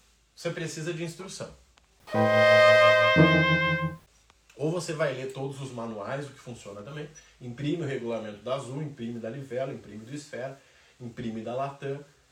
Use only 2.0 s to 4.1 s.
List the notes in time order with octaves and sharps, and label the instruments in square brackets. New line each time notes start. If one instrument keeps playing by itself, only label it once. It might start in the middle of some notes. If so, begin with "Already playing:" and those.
[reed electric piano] A2 B4 G5 [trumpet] C5 [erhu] D#5
[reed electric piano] F2 D#3 E3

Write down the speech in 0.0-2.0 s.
você precisa de instrução.